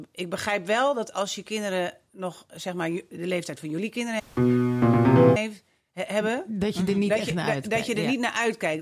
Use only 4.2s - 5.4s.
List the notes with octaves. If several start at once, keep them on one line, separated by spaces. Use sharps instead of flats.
B2
A#2
A#2
C3
E3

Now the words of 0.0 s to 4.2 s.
ik begrijp wel dat als je kinderen nog, zeg maar, de leeftijd van jullie kinderen